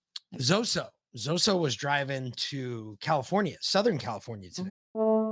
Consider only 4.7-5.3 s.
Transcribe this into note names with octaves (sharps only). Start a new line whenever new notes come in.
A3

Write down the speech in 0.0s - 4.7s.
Zoso. Zoso was driving to California, Southern California today.